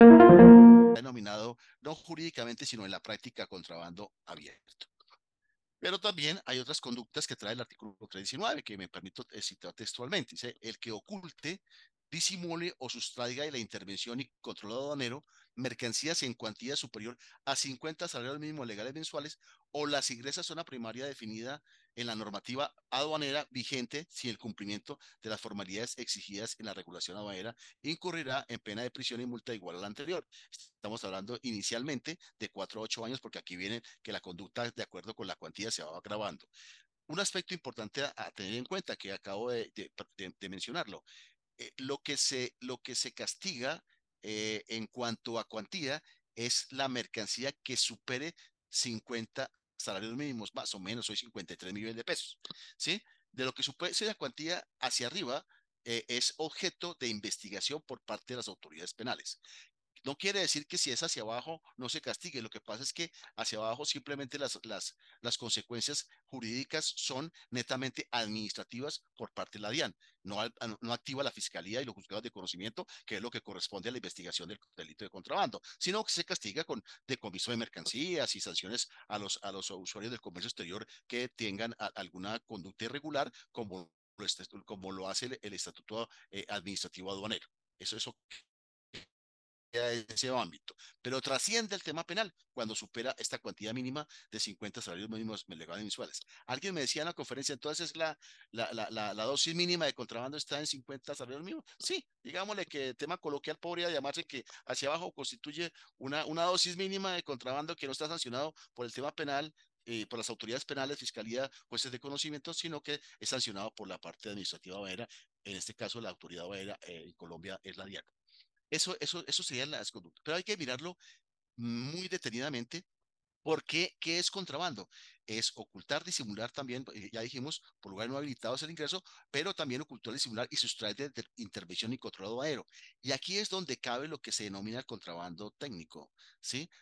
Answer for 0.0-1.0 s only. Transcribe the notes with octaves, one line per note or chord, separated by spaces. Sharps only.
A#3
E4
F4
F3
A#3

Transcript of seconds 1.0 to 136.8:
denominado no jurídicamente, sino en la práctica contrabando abierto. Pero también hay otras conductas que trae el artículo 319, que me permito eh, citar textualmente. Dice, el que oculte disimule o sustraiga de la intervención y control aduanero mercancías en cuantía superior a 50 salarios mínimos legales mensuales o las ingresas zona primaria definida en la normativa aduanera vigente si el cumplimiento de las formalidades exigidas en la regulación aduanera incurrirá en pena de prisión y multa igual a la anterior. Estamos hablando inicialmente de 4 a 8 años porque aquí viene que la conducta de acuerdo con la cuantía se va agravando. Un aspecto importante a, tener en cuenta que acabo de mencionarlo, eh, lo, que se, lo que se castiga eh, en cuanto a cuantía es la mercancía que supere 50 salarios mínimos, más o menos, hoy 53 millones de pesos. ¿sí? De lo que supere esa cuantía hacia arriba eh, es objeto de investigación por parte de las autoridades penales. No quiere decir que si es hacia abajo no se castigue, lo que pasa es que hacia abajo simplemente las, las, las consecuencias jurídicas son netamente administrativas por parte de la DIAN, no, no activa la Fiscalía y los juzgados de conocimiento, que es lo que corresponde a la investigación del delito de contrabando, sino que se castiga con decomiso de mercancías y sanciones a los, a los usuarios del comercio exterior que tengan alguna conducta irregular como, como lo hace el, Estatuto eh, Administrativo Aduanero. Eso, eso ese ámbito, pero trasciende el tema penal cuando supera esta cantidad mínima de 50 salarios mínimos legales mensuales. Alguien me decía en la conferencia, entonces la, la, la, dosis mínima de contrabando está en 50 salarios mínimos. Sí, digámosle que el tema coloquial podría llamarse que hacia abajo constituye una, una dosis mínima de contrabando que no está sancionado por el tema penal eh, por las autoridades penales, fiscalía, jueces de conocimiento, sino que es sancionado por la parte administrativa aduanera, en este caso la autoridad aduanera eh, en Colombia es la DIAC. Eso, eso, eso serían las conductas. Pero hay que mirarlo muy detenidamente ¿Por qué? ¿Qué es contrabando? Es ocultar, disimular también, eh, ya dijimos, por lugares no habilitados el ingreso, pero también ocultar, disimular y sustraer de, intervención y controlado aéreo. Y aquí es donde cabe lo que se denomina contrabando técnico, ¿sí?